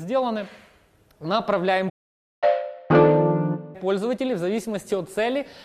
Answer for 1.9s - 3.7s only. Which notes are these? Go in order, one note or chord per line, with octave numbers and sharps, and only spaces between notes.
C5 D5 F5
D#3 F3 B3 D4 F4 A4